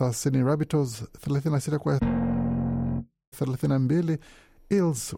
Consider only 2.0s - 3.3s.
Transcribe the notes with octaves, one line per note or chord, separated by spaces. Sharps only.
F1 A#3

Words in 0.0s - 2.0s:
Sydney Rabbitohs 36 kwa